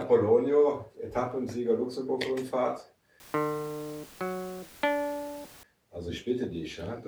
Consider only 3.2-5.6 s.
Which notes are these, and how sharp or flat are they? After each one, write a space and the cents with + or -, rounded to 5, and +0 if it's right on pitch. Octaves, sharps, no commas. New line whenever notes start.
D3 +45
F#3 -5
D4 -25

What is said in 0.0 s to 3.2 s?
Apollonio, Etappensieger Luxemburg-Rundfahrt.